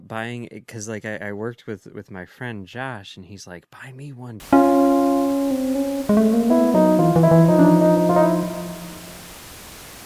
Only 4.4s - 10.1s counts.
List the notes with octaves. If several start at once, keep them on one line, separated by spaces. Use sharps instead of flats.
C#4 F4
C4
C#4
G#3
A3
A#3
B3 E4
F#3 D#4
E3 F4
E3
E4
E3
F3 D#4
D4
D#4
D#4
D#4
F4
D#4
E4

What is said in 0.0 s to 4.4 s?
buying it because, like, I, I worked with with my friend Josh, and he's like, "Buy me one